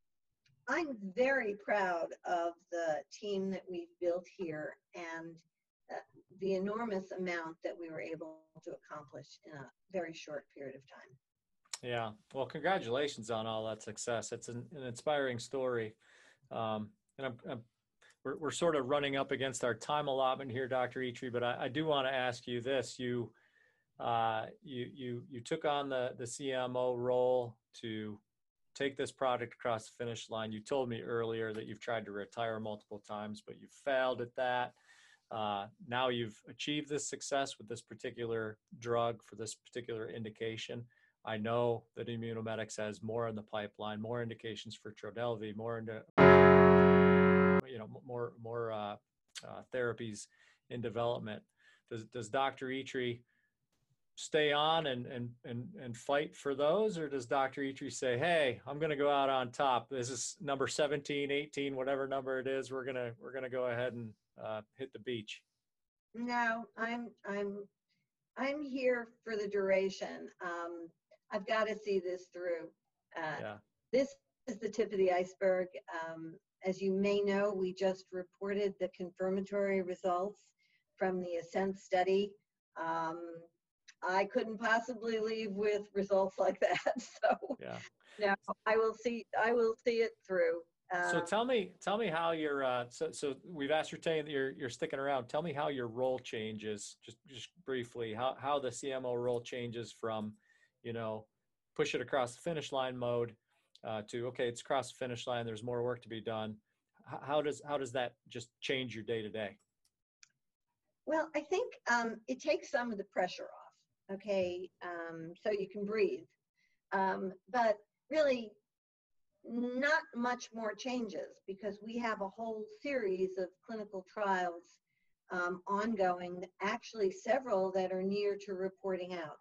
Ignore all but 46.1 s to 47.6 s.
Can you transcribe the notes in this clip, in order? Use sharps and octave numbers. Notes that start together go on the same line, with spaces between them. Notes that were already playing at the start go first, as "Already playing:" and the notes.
F#2 C#3 F#3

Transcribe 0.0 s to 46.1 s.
I'm very proud of the team that we've built here and uh, the enormous amount that we were able to accomplish in a very short period of time. Yeah. Well, congratulations on all that success. It's an, an inspiring story. Um, and I'm, I'm, we're, we're sort of running up against our time allotment here, Dr. Itri, but I, I do want to ask you this. You, uh, you, you, you took on the, the CMO role to take this product across the finish line. You told me earlier that you've tried to retire multiple times, but you failed at that. Uh, now you've achieved this success with this particular drug for this particular indication. I know that Immunomedics has more in the pipeline, more indications for Trodelvy, more into